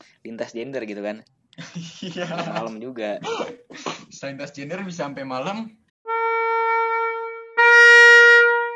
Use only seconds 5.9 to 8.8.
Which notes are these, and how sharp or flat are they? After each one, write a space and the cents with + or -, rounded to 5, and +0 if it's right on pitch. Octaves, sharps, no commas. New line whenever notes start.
A#4 -40
A#4 +25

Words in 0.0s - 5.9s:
lintas gender gitu kan. Iya. Malam juga. Selain tas gender bisa sampai malam.